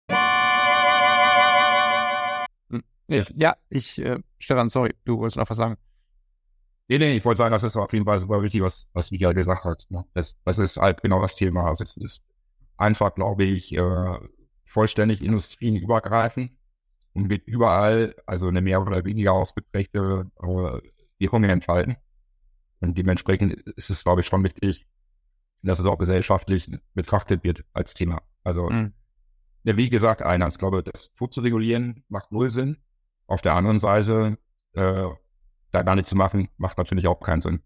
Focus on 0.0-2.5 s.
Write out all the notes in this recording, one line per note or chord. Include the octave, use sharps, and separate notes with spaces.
D5 F#5 C6 C#6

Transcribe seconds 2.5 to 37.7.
Hm. Ja, ich, äh, Stefan, sorry, du wolltest noch was sagen. Nee, nee, ich wollte sagen, das ist auf jeden Fall super wichtig, was, was Michael gesagt hat. Ne? Das, das ist halt genau das Thema. Also es ist einfach, glaube ich, äh, vollständig industrienübergreifend und wird überall also eine mehr oder weniger ausgeprägte äh, Wirkung entfalten. Und dementsprechend ist es, glaube ich, schon wichtig, dass es auch gesellschaftlich betrachtet wird als Thema. Also, mhm. ja, wie gesagt, einer, ich glaube, das Tod zu regulieren macht null Sinn. Auf der anderen Seite, äh, da gar nichts zu machen, macht natürlich auch keinen Sinn.